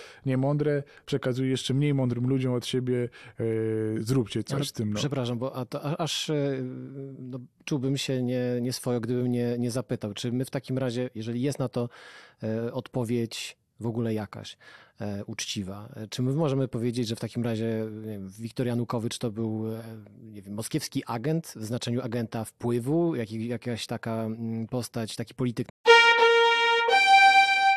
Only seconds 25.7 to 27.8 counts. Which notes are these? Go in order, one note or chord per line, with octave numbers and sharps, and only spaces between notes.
A#4
A#4
G5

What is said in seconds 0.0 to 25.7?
niemądre, przekazuje jeszcze mniej mądrym ludziom od siebie, yy, zróbcie coś Ale, z tym. No. Przepraszam, bo a to, aż y, no, czułbym się nie, nie swojo, gdybym nie, nie zapytał, czy my w takim razie, jeżeli jest na to odpowiedź w ogóle jakaś e, uczciwa. Czy my możemy powiedzieć, że w takim razie wiem, Wiktor Janukowicz to był e, nie wiem, moskiewski agent w znaczeniu agenta wpływu, jak, jakaś taka mm, postać, taki polityk